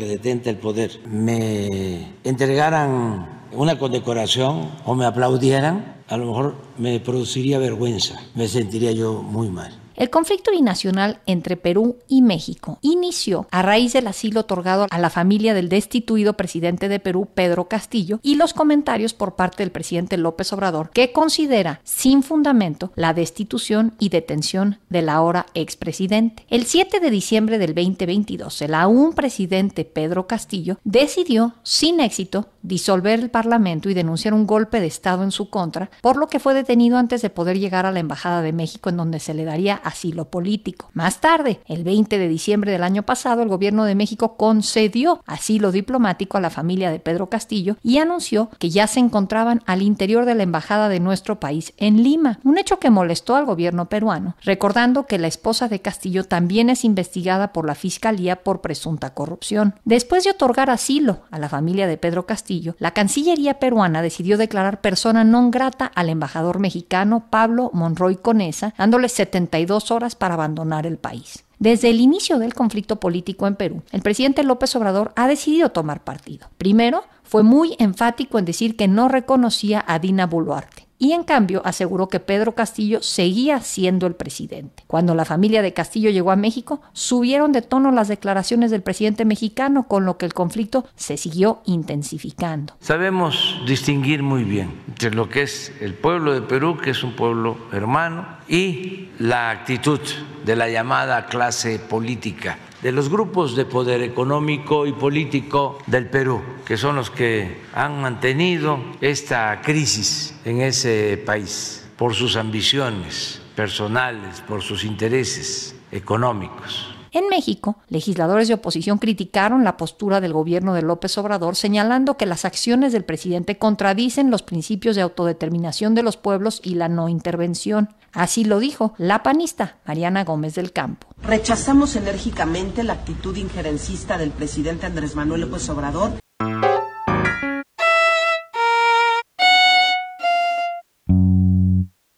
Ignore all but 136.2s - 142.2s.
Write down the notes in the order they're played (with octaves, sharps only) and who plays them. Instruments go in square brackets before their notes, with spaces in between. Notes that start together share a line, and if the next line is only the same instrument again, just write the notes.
[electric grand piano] A2 E6
G4 G#4 C5 C#5 F#5 G5
A5
G#1 D#2 F#3 D6
F6 G#6 A#6 B6 D7
C#4
[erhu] E5
A#4
[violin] F#5
F5
[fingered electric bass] F#2